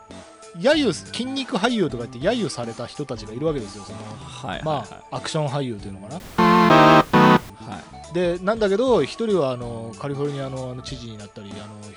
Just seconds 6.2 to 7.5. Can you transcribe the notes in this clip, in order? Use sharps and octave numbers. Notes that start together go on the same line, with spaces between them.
F3 A3 C6
D#3 A#3 D#4 E4 G4 C5
D#3 F#3 A3 B3